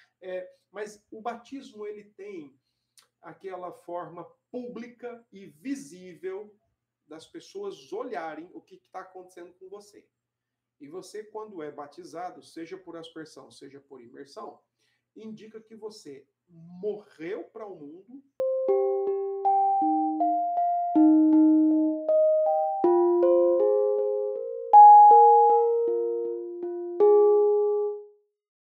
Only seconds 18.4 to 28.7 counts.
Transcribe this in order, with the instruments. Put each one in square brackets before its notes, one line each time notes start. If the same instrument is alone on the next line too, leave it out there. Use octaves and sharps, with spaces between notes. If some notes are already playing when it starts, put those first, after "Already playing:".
Already playing: [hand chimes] C5
G4
G4
G5
D#4
F5
F5
D#4
D#4
D#5
D#5
G5
F4
C5
G#4
C5
A#4
G#5
A#4
A#4
F4
F4
F4
G#4